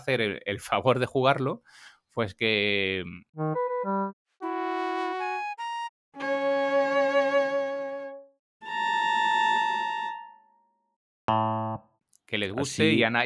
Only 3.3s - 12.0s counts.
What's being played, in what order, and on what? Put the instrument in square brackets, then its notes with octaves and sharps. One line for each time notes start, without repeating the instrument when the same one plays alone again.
[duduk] D#3
B4
B4
G3
[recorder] E4 [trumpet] F#4
[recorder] G#5
A#5
[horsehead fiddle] C#4 C#5
[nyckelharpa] A5 A#5
[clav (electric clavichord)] A2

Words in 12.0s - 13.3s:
que les guste Así- y, a, na-